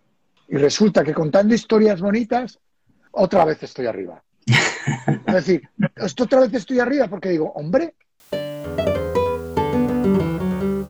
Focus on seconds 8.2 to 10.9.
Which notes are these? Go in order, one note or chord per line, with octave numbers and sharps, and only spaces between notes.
D3 D5
E2
E5
D5
E2 C5
B4
E2
D3 A4
B3
D2 B3
G3
F#3
D2 E3
F#3
D2
G3